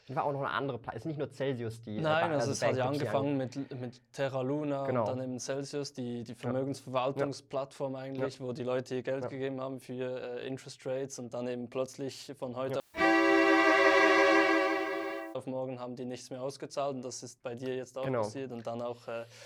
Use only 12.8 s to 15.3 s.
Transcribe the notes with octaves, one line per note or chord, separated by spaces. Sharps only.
E4 G4 C#5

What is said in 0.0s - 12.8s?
Und war auch noch eine andere Plattform. Es ist nicht nur Celsius, die. Nein, also, also es hat ja angefangen mit, mit Terra Luna genau. und dann eben Celsius, die, die Vermögensverwaltungsplattform eigentlich, ja. wo die Leute ihr Geld ja. gegeben haben für äh, Interest Rates und dann eben plötzlich von heute ja.